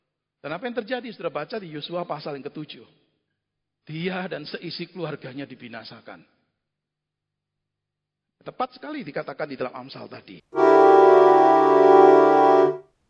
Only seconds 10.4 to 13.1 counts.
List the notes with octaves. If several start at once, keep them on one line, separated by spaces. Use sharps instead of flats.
D3 E4 F#4 G4 A#4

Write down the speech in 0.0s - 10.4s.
Dan apa yang terjadi sudah baca di Yosua pasal yang ketujuh. Dia dan seisi keluarganya dibinasakan. Tepat sekali dikatakan di dalam Amsal tadi.